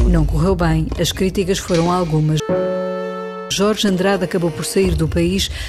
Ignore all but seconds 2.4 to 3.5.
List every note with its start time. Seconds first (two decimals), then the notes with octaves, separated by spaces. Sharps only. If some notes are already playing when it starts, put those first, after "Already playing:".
Already playing: A4
2.49 F#3